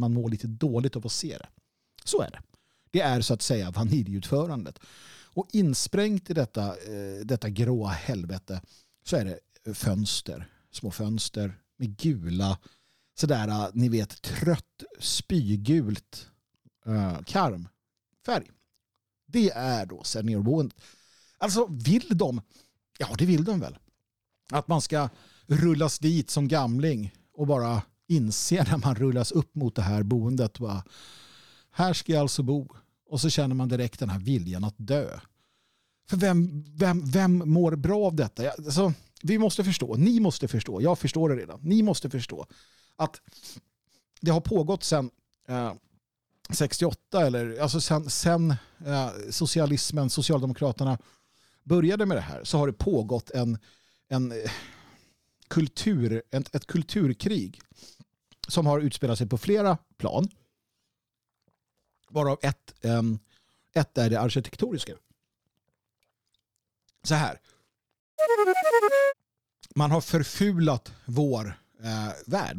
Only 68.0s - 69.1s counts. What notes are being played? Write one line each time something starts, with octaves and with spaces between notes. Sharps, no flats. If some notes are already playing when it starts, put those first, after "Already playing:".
D#5
A#4
G#4
F#4
F#5
D#5
A#4
G#4
C#5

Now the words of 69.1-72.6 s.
Man har förfulat vår eh, värld.